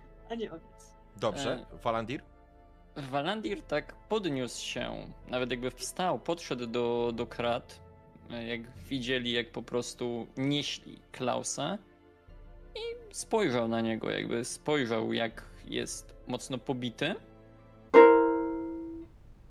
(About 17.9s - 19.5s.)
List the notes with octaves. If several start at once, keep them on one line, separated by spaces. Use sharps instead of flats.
E4 A#4 C5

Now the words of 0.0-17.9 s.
ani o nic. dobrze. Walandir? Walandir tak podniósł się, nawet jakby wstał, podszedł do, do krat, e, jak widzieli, jak po prostu nieśli Klausa i spojrzał na niego, jakby spojrzał, jak jest mocno pobity